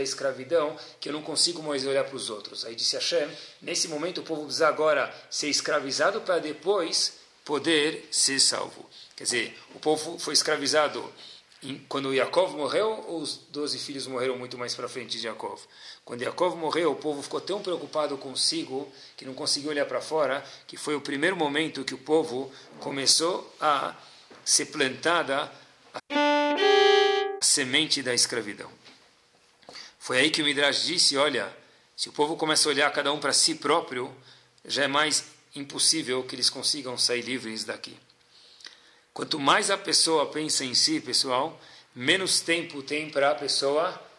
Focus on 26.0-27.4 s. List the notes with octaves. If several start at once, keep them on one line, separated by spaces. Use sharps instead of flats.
D4
G4 G#4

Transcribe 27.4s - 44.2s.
semente da escravidão. Foi aí que o Midrash disse: olha, se o povo começa a olhar cada um para si próprio, já é mais impossível que eles consigam sair livres daqui. Quanto mais a pessoa pensa em si, pessoal, menos tempo tem para a pessoa